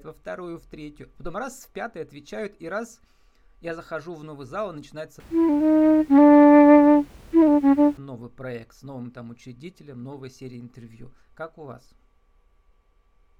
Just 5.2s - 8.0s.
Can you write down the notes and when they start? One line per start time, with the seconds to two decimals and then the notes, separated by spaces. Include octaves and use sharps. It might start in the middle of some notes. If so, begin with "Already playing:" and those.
5.32 E4
5.49 D4
5.60 D#4
6.09 C#4
6.18 D4
7.33 E4
7.42 D#4
7.47 D4
7.62 C#4
7.77 D4